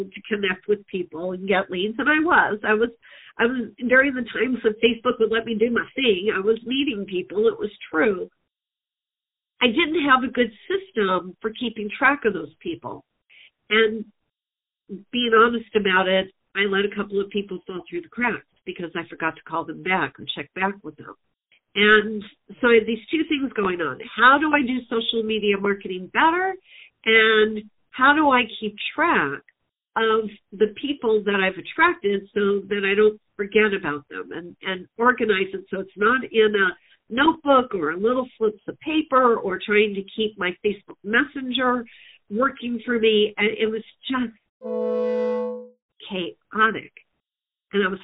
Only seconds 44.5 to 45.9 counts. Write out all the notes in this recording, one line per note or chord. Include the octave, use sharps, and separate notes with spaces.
A3 B4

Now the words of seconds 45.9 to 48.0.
chaotic. And I was